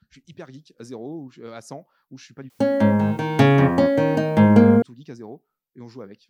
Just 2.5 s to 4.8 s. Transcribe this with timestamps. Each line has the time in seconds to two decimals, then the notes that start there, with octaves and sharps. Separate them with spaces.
2.60 C#4
2.80 G#2
2.99 D#3
3.19 D#3
3.39 C#3
3.58 F2
3.78 C#4
3.97 D#3
4.17 D#4
4.37 G#2
4.56 A#3